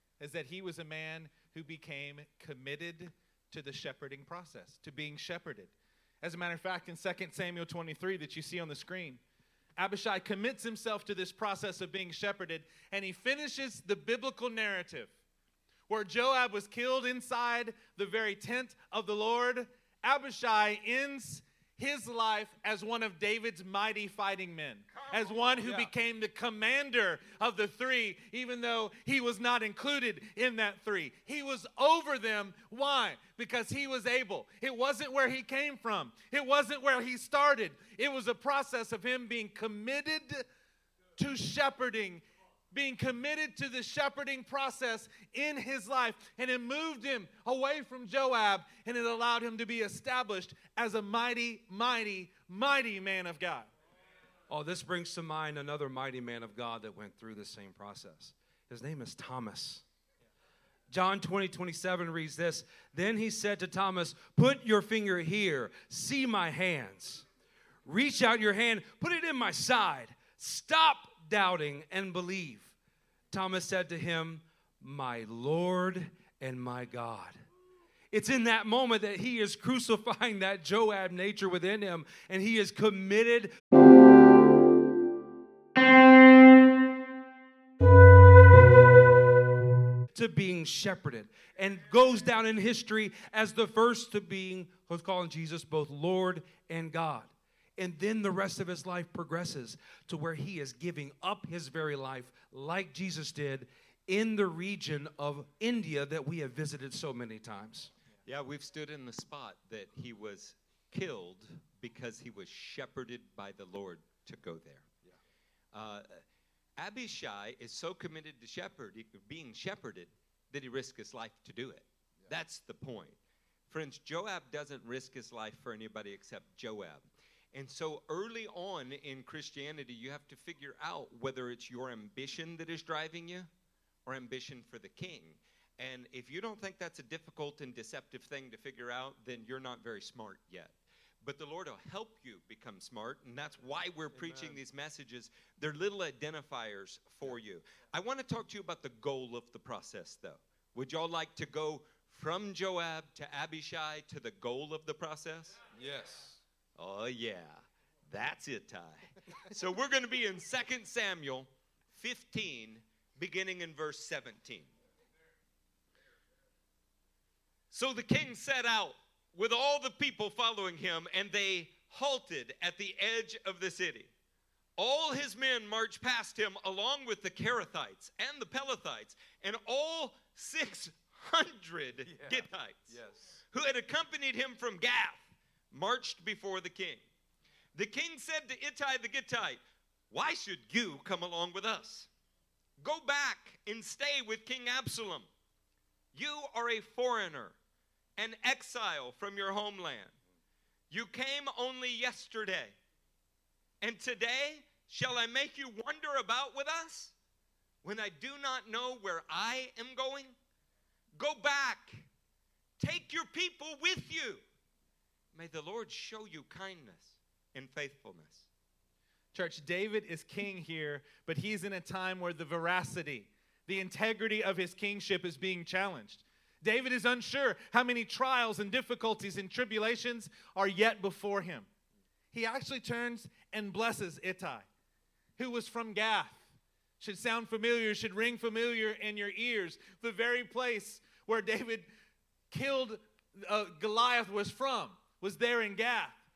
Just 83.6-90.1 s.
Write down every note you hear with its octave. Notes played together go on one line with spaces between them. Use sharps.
D2 D3 C4 F4 G4
C4
F#2 B4
B2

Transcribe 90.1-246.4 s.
to being shepherded and goes down in history as the first to being who's calling Jesus both Lord and God. And then the rest of his life progresses to where he is giving up his very life like Jesus did in the region of India that we have visited so many times. Yeah, we've stood in the spot that he was killed because he was shepherded by the Lord to go there. Uh, Abishai is so committed to shepherd, being shepherded that he risked his life to do it. That's the point. Friends, Joab doesn't risk his life for anybody except Joab. And so early on in Christianity, you have to figure out whether it's your ambition that is driving you or ambition for the king. And if you don't think that's a difficult and deceptive thing to figure out, then you're not very smart yet. But the Lord will help you become smart, and that's why we're preaching these messages. They're little identifiers for you. I want to talk to you about the goal of the process, though. Would y'all like to go from Joab to Abishai to the goal of the process? Yes. Oh, yeah. That's it, Ty. so we're going to be in 2 Samuel 15, beginning in verse 17. So the king set out with all the people following him, and they halted at the edge of the city. All his men marched past him, along with the Kerethites and the Pelethites, and all 600 Yeah. Gittites Yes. who had accompanied him from Gath, marched before the king. The king said to Ittai the Gittite, Why should you come along with us? Go back and stay with King Absalom. You are a foreigner, an exile from your homeland. You came only yesterday, and today Shall I make you wander about with us when I do not know where I am going? Go back. Take your people with you. May the Lord show you kindness and faithfulness. Church, David is king here, but he's in a time where the veracity, the integrity of his kingship is being challenged. David is unsure how many trials and difficulties and tribulations are yet before him. He actually turns and blesses Ittai, who was from Gath. Should sound familiar, should ring familiar in your ears. The very place where David killed uh, Goliath was from, was there in Gath.